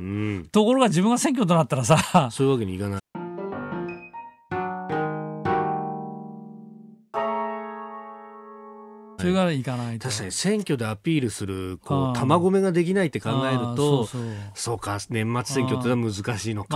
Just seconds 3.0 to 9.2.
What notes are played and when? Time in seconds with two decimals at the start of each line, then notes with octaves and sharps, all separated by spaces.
3.15 F3
3.38 G3
3.52 G1
3.72 F3
3.89 D#7
4.13 A#5
4.51 F#3 D4
4.89 D#3 G#3
5.45 D#3 G3 A3 F#4
7.14 A3 G#4 C#5 A#5